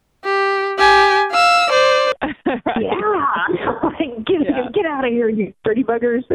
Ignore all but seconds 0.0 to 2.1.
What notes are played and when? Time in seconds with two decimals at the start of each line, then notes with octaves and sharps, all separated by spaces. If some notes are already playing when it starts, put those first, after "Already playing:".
0.24 G4
0.78 G4 G#5
1.32 F5 E6
1.70 C5 D5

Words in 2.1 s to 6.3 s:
right? yeah, like, get Yeah. get out of here, you dirty buggers.